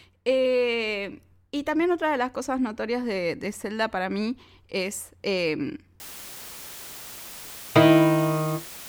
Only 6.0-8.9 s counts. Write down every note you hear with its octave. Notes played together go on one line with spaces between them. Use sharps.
D#3 E4